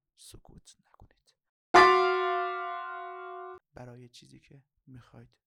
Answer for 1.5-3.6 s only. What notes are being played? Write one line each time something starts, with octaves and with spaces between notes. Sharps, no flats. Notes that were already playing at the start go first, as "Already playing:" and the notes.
F#4 F5 C6 D6 A6 B6